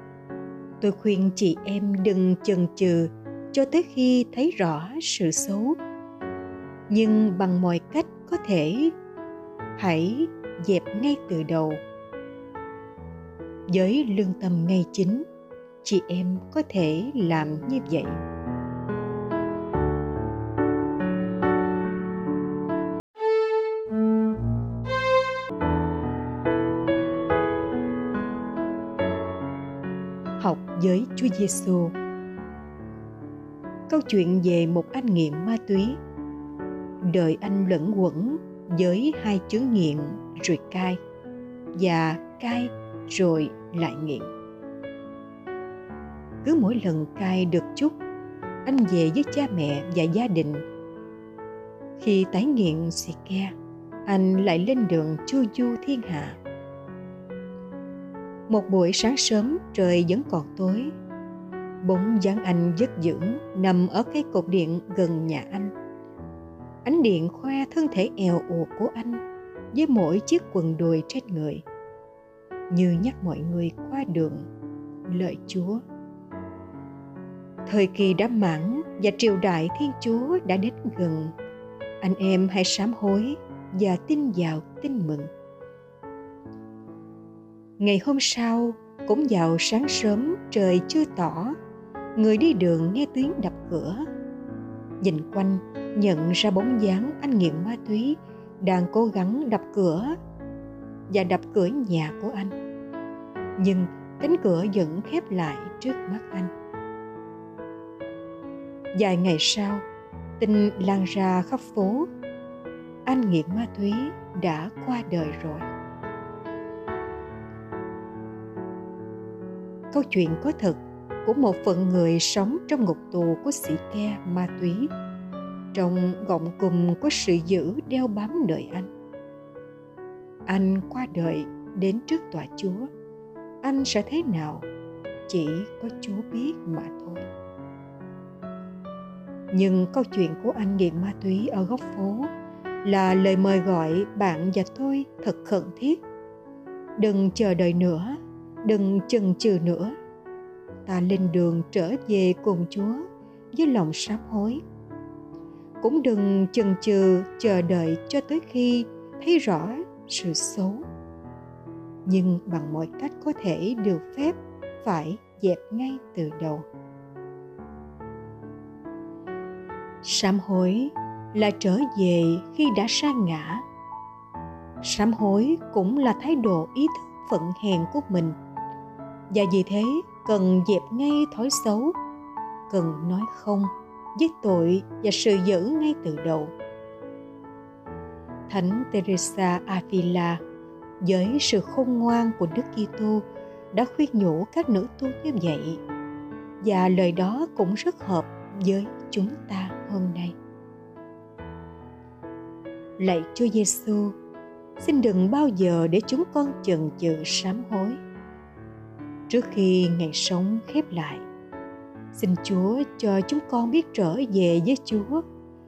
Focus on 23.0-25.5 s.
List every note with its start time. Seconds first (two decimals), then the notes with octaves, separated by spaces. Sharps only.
23.19 A4
23.89 A3
24.38 A#1
24.89 C5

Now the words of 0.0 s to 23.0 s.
Tôi khuyên chị em đừng chần chừ cho tới khi thấy rõ sự xấu nhưng bằng mọi cách có thể hãy dẹp ngay từ đầu với lương tâm ngay chính, chị em có thể làm như vậy